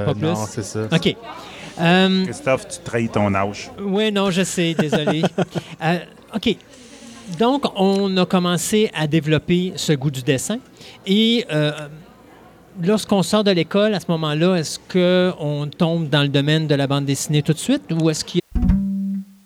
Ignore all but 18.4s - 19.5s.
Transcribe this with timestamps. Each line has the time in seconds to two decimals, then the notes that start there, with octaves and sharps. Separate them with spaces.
18.55 B3
18.62 F#3
18.69 G3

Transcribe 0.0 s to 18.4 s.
pas plus. Non, c'est ça. OK. Euh, Christophe, tu trahis ton âge. oui, non, je sais, désolé. Euh, OK. Donc, on a commencé à développer ce goût du dessin. Et euh, lorsqu'on sort de l'école, à ce moment-là, est-ce qu'on tombe dans le domaine de la bande dessinée tout de suite ou est-ce qu'il